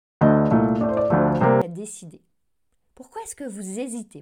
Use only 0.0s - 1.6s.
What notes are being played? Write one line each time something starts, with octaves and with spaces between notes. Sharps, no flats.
D2 D3 A3 D#5
C2 A#2 A3
A2 A3 D5
C5
D5
D2 D3 F3 A3
C3 G3 A#3 C5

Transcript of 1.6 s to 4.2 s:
à décider? Pourquoi est-ce que vous hésitez?